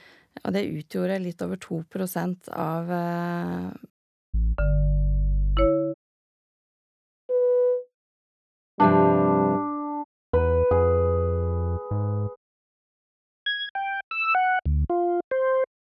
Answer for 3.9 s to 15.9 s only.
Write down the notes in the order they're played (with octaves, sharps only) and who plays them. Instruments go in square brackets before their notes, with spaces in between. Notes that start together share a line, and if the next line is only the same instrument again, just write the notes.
[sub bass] A1
[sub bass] G1 [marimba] D3
[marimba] E4 C#5
[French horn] B4
[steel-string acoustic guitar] G2 C3 F3 [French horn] G3 [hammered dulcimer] D4
[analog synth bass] E2 [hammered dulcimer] B4
[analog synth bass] F2 [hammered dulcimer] G#4
[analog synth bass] G#2
[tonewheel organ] G#6
G5
E6
F#5
D2
F4
C5